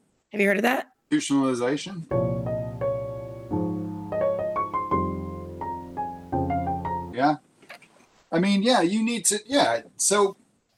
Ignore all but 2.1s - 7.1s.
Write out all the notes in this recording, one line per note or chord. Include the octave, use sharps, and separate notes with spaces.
C2 A#2 F3 C#5
D#5
C#5
G#2 F3
D#5
C#5
D#5
C#6
C6
F2 D#3 G3 C6
A#5
G#5
F2 C#3 F3 G5
F5
G5
A#5